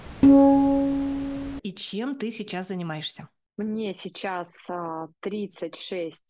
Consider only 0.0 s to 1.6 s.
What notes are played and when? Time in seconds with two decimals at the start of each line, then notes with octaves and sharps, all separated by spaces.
0.23 C#4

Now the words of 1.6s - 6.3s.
и чем ты сейчас занимаешься? Мне сейчас 36